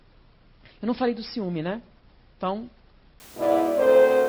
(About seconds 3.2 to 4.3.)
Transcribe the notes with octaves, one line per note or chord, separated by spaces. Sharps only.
G#2 B2 E4 D5
D2 C4 A4 A#4 C5